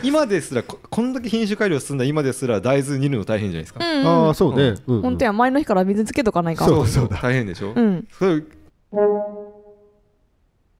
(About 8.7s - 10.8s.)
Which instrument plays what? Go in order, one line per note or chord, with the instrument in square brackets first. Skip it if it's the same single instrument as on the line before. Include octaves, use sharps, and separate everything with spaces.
[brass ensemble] G#3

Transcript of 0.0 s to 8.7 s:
今ですらここんだけ品種改良進んだ今ですら大豆煮るの大変じゃないですか、ああそうね。うん。うん本当や前の日から水つけとかないかそうそう。だ大変でしょ、うん。それ